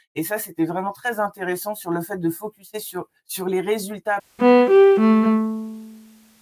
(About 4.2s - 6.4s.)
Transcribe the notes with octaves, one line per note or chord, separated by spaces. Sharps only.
B3
G4
A3